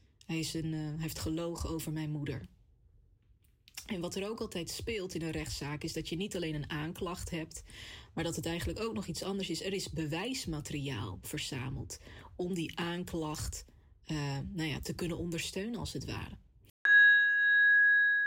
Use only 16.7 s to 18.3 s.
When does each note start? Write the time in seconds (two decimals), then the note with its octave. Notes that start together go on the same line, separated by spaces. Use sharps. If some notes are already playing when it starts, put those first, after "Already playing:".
16.85 G#6